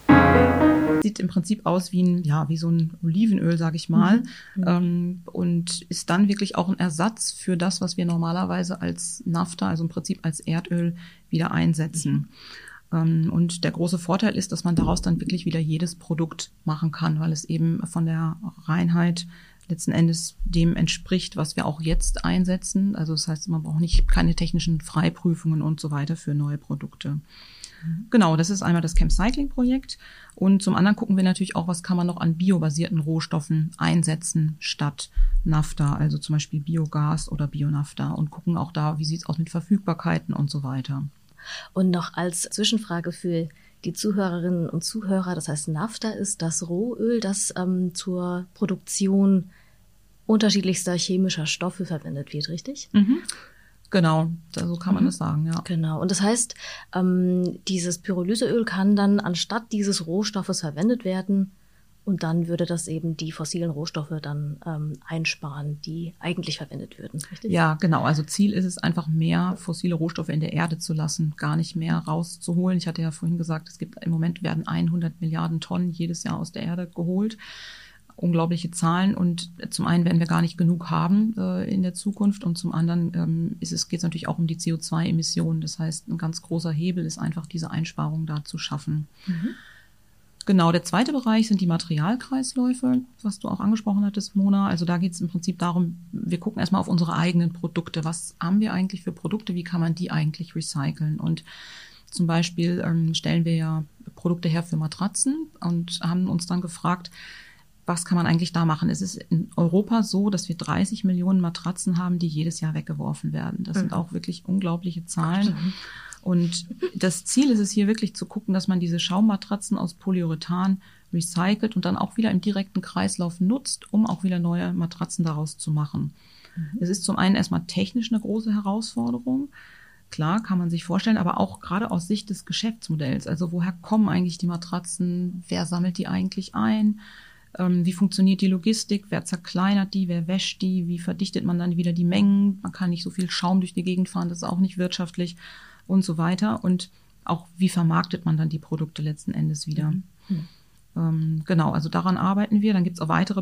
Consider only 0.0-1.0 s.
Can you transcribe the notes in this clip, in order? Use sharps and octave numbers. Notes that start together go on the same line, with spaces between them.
F2 C#3 C#4
B3
D#4
D#3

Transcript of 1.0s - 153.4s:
sieht im Prinzip aus wie ein, ja, wie so ein Olivenöl, sage ich mal. Mhm. Ähm, und ist dann wirklich auch ein Ersatz für das, was wir normalerweise als Nafta, also im Prinzip als Erdöl wieder einsetzen. Ähm, und der große Vorteil ist, dass man daraus dann wirklich wieder jedes Produkt machen kann, weil es eben von der Reinheit letzten Endes dem entspricht, was wir auch jetzt einsetzen. Also das heißt, man braucht nicht keine technischen Freiprüfungen und so weiter für neue Produkte. Genau, das ist einmal das Camp Cycling Projekt. Und zum anderen gucken wir natürlich auch, was kann man noch an biobasierten Rohstoffen einsetzen statt Nafta, also zum Beispiel Biogas oder Bionafta und gucken auch da, wie sieht's aus mit Verfügbarkeiten und so weiter. Und noch als Zwischenfrage für die Zuhörerinnen und Zuhörer, das heißt Nafta ist das Rohöl, das ähm, zur Produktion unterschiedlichster chemischer Stoffe verwendet wird, richtig? Mhm. Genau, so kann man mhm. das sagen, ja. Genau. Und das heißt, ähm, dieses Pyrolyseöl kann dann anstatt dieses Rohstoffes verwendet werden und dann würde das eben die fossilen Rohstoffe dann ähm, einsparen, die eigentlich verwendet würden, richtig? Ja, genau. Also Ziel ist es einfach mehr fossile Rohstoffe in der Erde zu lassen, gar nicht mehr rauszuholen. Ich hatte ja vorhin gesagt, es gibt im Moment werden 100 Milliarden Tonnen jedes Jahr aus der Erde geholt unglaubliche Zahlen und zum einen werden wir gar nicht genug haben äh, in der Zukunft und zum anderen ähm, ist es, geht es natürlich auch um die CO2-Emissionen. Das heißt, ein ganz großer Hebel ist einfach diese Einsparung da zu schaffen. Mhm. Genau, der zweite Bereich sind die Materialkreisläufe, was du auch angesprochen hattest, Mona. Also da geht es im Prinzip darum, wir gucken erstmal auf unsere eigenen Produkte. Was haben wir eigentlich für Produkte? Wie kann man die eigentlich recyceln? Und zum Beispiel ähm, stellen wir ja Produkte her für Matratzen und haben uns dann gefragt, was kann man eigentlich da machen? Es ist in Europa so, dass wir 30 Millionen Matratzen haben, die jedes Jahr weggeworfen werden. Das mhm. sind auch wirklich unglaubliche Zahlen. Und das Ziel ist es hier wirklich zu gucken, dass man diese Schaummatratzen aus Polyurethan recycelt und dann auch wieder im direkten Kreislauf nutzt, um auch wieder neue Matratzen daraus zu machen. Mhm. Es ist zum einen erstmal technisch eine große Herausforderung. Klar, kann man sich vorstellen, aber auch gerade aus Sicht des Geschäftsmodells. Also woher kommen eigentlich die Matratzen? Wer sammelt die eigentlich ein? Ähm, wie funktioniert die Logistik? Wer zerkleinert die? Wer wäscht die? Wie verdichtet man dann wieder die Mengen? Man kann nicht so viel Schaum durch die Gegend fahren, das ist auch nicht wirtschaftlich und so weiter. Und auch wie vermarktet man dann die Produkte letzten Endes wieder? Mhm. Ähm, genau, also daran arbeiten wir. Dann gibt's auch weitere